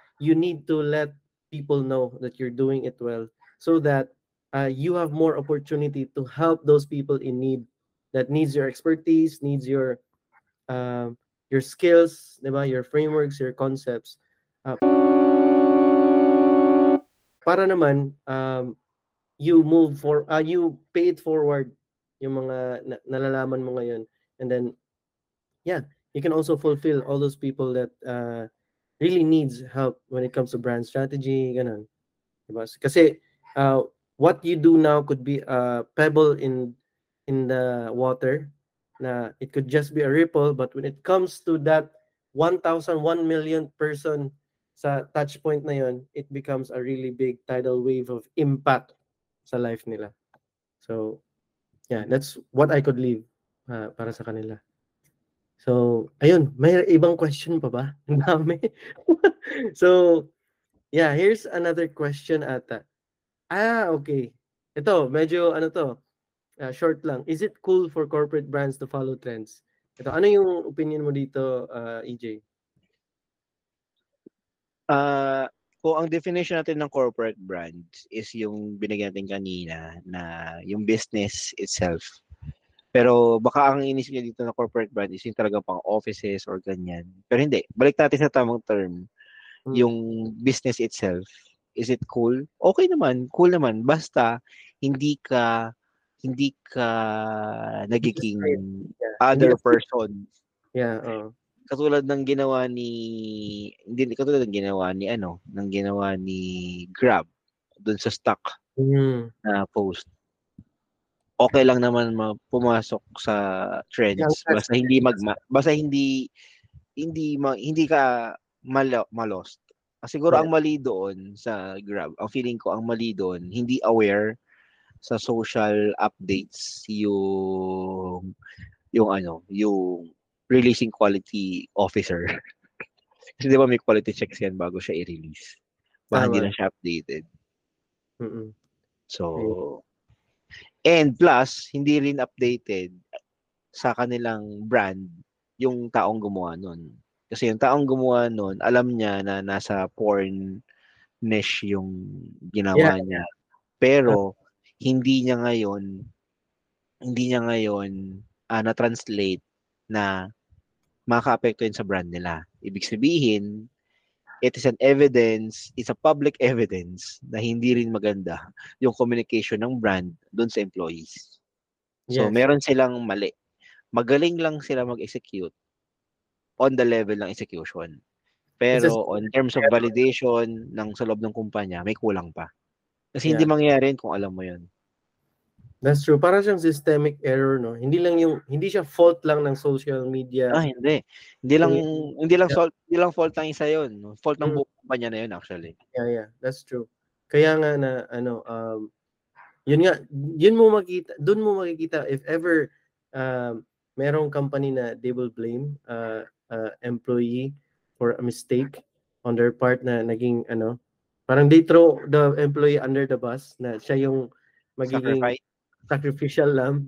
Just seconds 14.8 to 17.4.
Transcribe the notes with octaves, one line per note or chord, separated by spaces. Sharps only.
C#4 D4 F#4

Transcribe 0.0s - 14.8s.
You need to let people know that you're doing it well so that uh, you have more opportunity to help those people in need that needs your expertise, needs your uh, your skills, diba? your frameworks, your concepts. Uh,